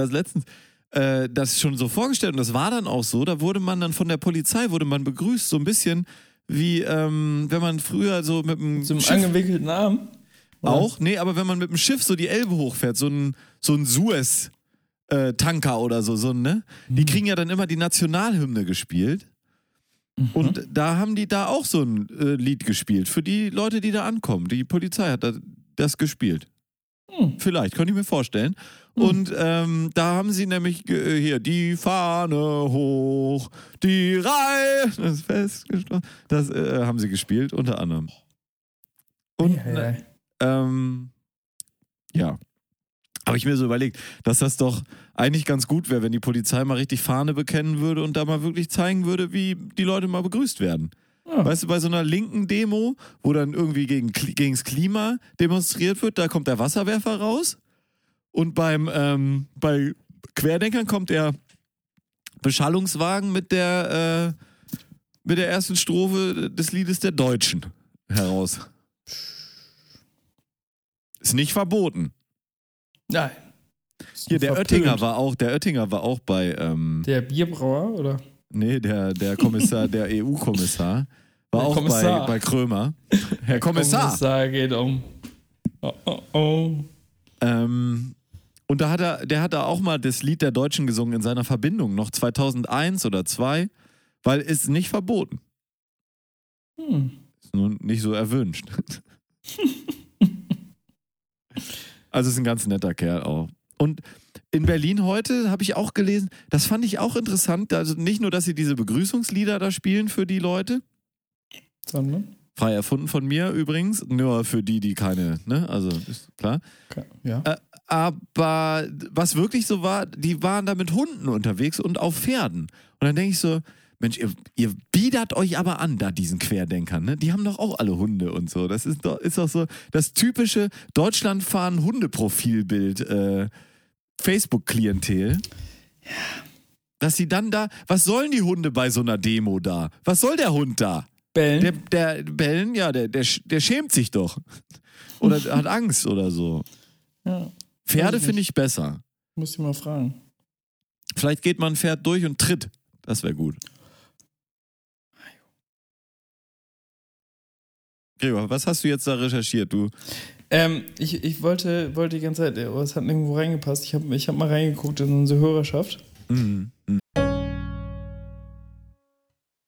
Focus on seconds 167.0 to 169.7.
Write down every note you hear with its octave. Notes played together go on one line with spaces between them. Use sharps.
A#1 G2 D#3 C#4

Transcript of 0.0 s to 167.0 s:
das letztens äh, das schon so vorgestellt und das war dann auch so. Da wurde man dann von der Polizei wurde man begrüßt, so ein bisschen wie ähm, wenn man früher so mit dem Zum Schiff angewickelten Arm? Oder? auch, nee, aber wenn man mit dem Schiff so die Elbe hochfährt, so ein so ein Suez äh, Tanker oder so, so ne, die Mhm. kriegen ja dann immer die Nationalhymne gespielt. Mhm. Und da haben die da auch so ein äh, Lied gespielt für die Leute, die da ankommen. Die Polizei hat da, das gespielt. Hm. Vielleicht, könnte ich mir vorstellen. Hm. Und ähm, da haben sie nämlich äh, hier die Fahne hoch, die Reihe, das ist festgeschlossen. Das äh, haben sie gespielt, unter anderem. Und Ja, ja. ähm, ja. Habe ich mir so überlegt, dass das doch eigentlich ganz gut wäre, wenn die Polizei mal richtig Fahne bekennen würde und da mal wirklich zeigen würde, wie die Leute mal begrüßt werden. Ja. Weißt du, bei so einer linken Demo, wo dann irgendwie gegen, gegens Klima demonstriert wird, da kommt der Wasserwerfer raus. Und beim, ähm, bei Querdenkern kommt der Beschallungswagen mit der, äh, mit der ersten Strophe des Liedes der Deutschen heraus. Ist nicht verboten. Nein. Hier, der Oettinger war auch, der Oettinger war auch bei, ähm, Der Bierbrauer, oder? Nee, der, der Kommissar, der EU-Kommissar, war Der auch Kommissar. bei, bei Krömer. Herr Kommissar. Kommissar geht um. Oh, oh, oh. Ähm, und da hat er, der hat da auch mal das Lied der Deutschen gesungen in seiner Verbindung, noch 2001 oder 2, weil ist nicht verboten. Hm. Ist nun nicht so erwünscht. also ist ein ganz netter Kerl auch. Und in Berlin heute habe ich auch gelesen, das fand ich auch interessant, also nicht nur, dass sie diese Begrüßungslieder da spielen für die Leute, Sondern? frei erfunden von mir übrigens, nur für die, die keine, ne, also ist klar. Okay. Ja. Äh, aber was wirklich so war, die waren da mit Hunden unterwegs und auf Pferden. Und dann denke ich so, Mensch, ihr, ihr biedert euch aber an, da diesen Querdenkern, ne? Die haben doch auch alle Hunde und so. Das ist doch, ist doch so das typische Deutschlandfahren Hundeprofilbild, äh, Facebook-Klientel. Dass sie dann da, was sollen die Hunde bei so einer Demo da? Was soll der Hund da? Bellen? Der, der Bellen, ja, der, der, der schämt sich doch. Oder hat Angst oder so. ja. Pferde finde ich besser. Muss ich mal fragen. Vielleicht geht man ein Pferd durch und tritt. Das wäre gut. Gregor, was hast du jetzt da recherchiert? Du, Ähm, ich, ich wollte, wollte die ganze Zeit, aber es hat nirgendwo reingepasst. Ich habe ich hab mal reingeguckt in unsere Hörerschaft, Mhm. Mhm.